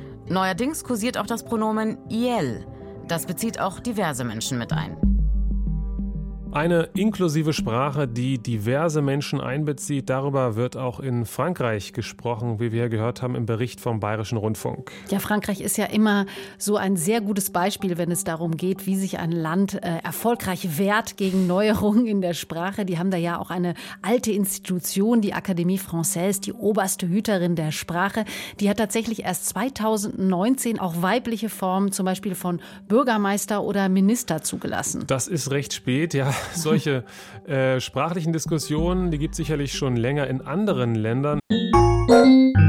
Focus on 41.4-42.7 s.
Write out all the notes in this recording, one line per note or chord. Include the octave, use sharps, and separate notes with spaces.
F#3 A3 A#3
A1 F4 G#5 C#6
B3 A#4 C5 C#5 F5 F#5
C4
G2 D#3